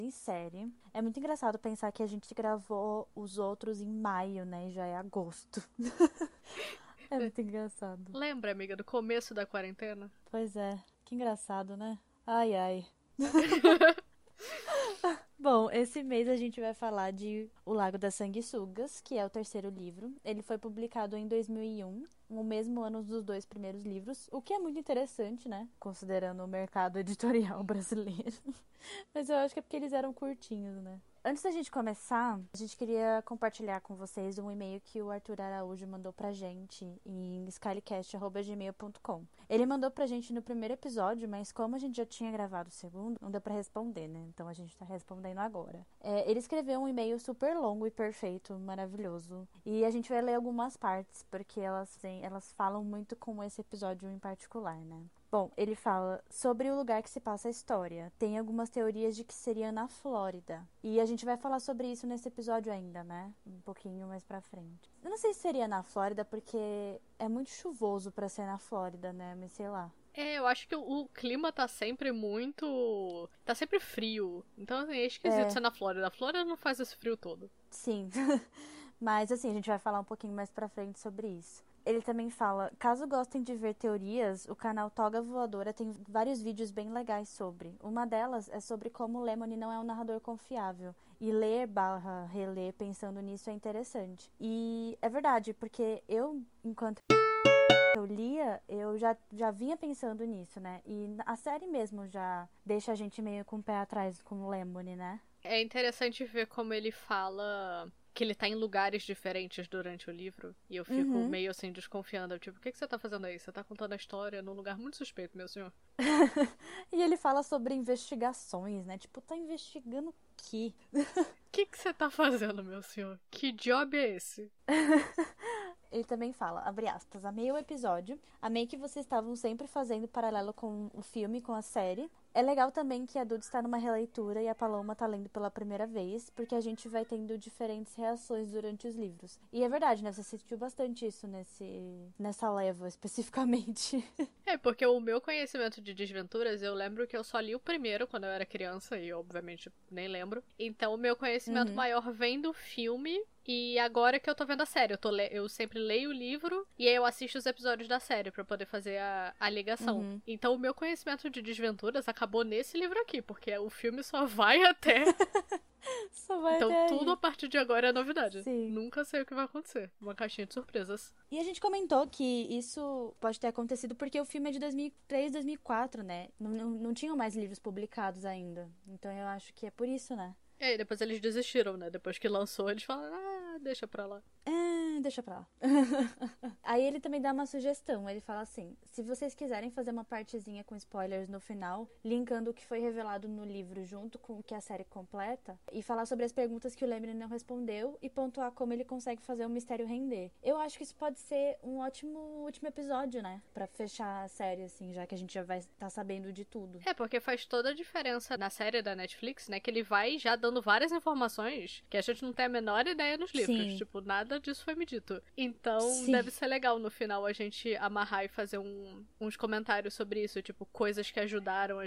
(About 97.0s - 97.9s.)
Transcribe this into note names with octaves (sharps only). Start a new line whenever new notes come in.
A4
C#5
F#5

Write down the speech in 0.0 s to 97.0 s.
em Série. É muito engraçado pensar que a gente gravou os outros em maio, né? E já é agosto. é muito engraçado. Lembra, amiga, do começo da quarentena? Pois é. Que engraçado, né? Ai, ai. Bom, esse mês a gente vai falar de O Lago das Sanguessugas, que é o terceiro livro. Ele foi publicado em 2001, no mesmo ano dos dois primeiros livros, o que é muito interessante, né? Considerando o mercado editorial brasileiro. Mas eu acho que é porque eles eram curtinhos, né? Antes da gente começar, a gente queria compartilhar com vocês um e-mail que o Arthur Araújo mandou pra gente em skylecast.gmail.com. Ele mandou pra gente no primeiro episódio, mas como a gente já tinha gravado o segundo, não deu pra responder, né? Então a gente tá respondendo agora. É, ele escreveu um e-mail super longo e perfeito, maravilhoso. E a gente vai ler algumas partes, porque elas, elas falam muito com esse episódio em particular, né? Bom, ele fala sobre o lugar que se passa a história. Tem algumas teorias de que seria na Flórida. E a gente vai falar sobre isso nesse episódio ainda, né? Um pouquinho mais pra frente. Eu não sei se seria na Flórida, porque é muito chuvoso para ser na Flórida, né? Mas sei lá. É, eu acho que o clima tá sempre muito. tá sempre frio. Então assim, é esquisito É. ser na Flórida. A Flórida não faz esse frio todo. Sim. Mas assim, a gente vai falar um pouquinho mais pra frente sobre isso. Ele também fala, caso gostem de ver teorias, o canal Toga Voadora tem vários vídeos bem legais sobre. Uma delas é sobre como Lemony não é um narrador confiável. E ler barra reler pensando nisso é interessante. E é verdade, porque eu, enquanto